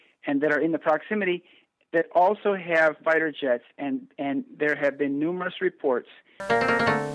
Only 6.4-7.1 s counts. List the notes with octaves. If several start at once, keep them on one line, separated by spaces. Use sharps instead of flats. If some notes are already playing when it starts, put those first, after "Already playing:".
Already playing: G3
A#2 A#3
C4
A3 A#3
A#3
D3 A3